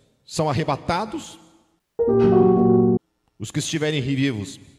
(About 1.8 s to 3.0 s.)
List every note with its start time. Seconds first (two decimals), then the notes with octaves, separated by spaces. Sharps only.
1.99 A#4
2.07 A#2 G4
2.24 F#3
2.32 F#4
2.40 F#3
2.56 A#2 F#4